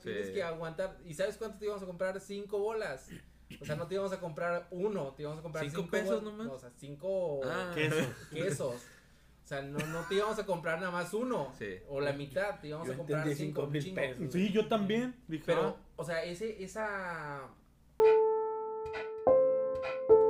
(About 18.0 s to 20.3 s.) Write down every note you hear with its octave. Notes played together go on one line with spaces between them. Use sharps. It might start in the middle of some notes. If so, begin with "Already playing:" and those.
Already playing: A4
C5
A4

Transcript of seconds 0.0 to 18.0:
tienes que aguantar. ¿Y sabes cuánto te íbamos a comprar? Cinco bolas. O sea, no te íbamos a comprar uno, te íbamos a comprar ¿Cinco cinco, pesos nomás? no, o sea, cinco Ah. Queso. quesos. O sea, no, no te íbamos a comprar nada más uno. Sí. O la mitad, te íbamos Yo a comprar cinco cinco mil chingo. pesos. Sí, yo también. Dije, Pero, ah, o sea, ese, esa,